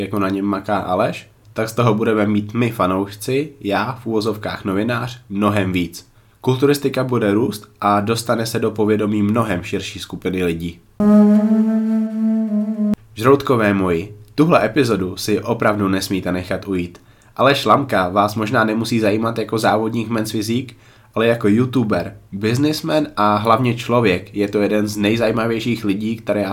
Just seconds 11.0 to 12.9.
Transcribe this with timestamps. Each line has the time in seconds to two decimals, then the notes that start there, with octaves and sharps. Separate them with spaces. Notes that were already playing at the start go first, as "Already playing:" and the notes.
Already playing: G#3
11.36 A3
12.10 A3
12.48 G#3
12.61 A3
12.75 G#3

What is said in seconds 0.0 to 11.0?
jako na něm maká Aleš, tak z toho budeme mít my fanoušci, já v úvozovkách novinář, mnohem víc. Kulturistika bude růst a dostane se do povědomí mnohem širší skupiny lidí.